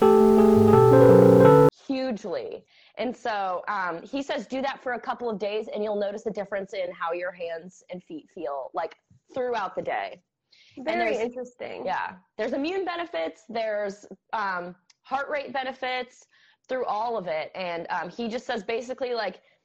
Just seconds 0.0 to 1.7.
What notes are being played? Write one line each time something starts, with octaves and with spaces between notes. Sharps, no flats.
A3 G4 A4
A3
A3 G#4
G#2
G#4
B2 G4 A4
C#4 C5
B4
F#3 G#4 A#4
C#4
C5
D3 A4 B4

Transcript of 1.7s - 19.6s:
Hugely. And so um, he says do that for a couple of days and you'll notice a difference in how your hands and feet feel like throughout the day. Very interesting. Yeah. There's immune benefits, there's um, heart rate benefits through all of it. And um, he just says basically like